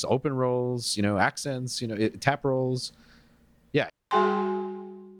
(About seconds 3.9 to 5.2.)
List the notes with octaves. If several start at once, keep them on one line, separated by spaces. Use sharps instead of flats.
G3 F#4 G#4 G5 G#5 C6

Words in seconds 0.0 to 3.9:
open rolls, you know, accents, you know, it, tap rolls. Yeah,